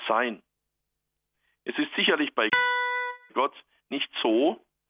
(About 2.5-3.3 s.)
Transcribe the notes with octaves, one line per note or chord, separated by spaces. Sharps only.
B4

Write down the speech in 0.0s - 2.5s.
sein. Es ist sicherlich bei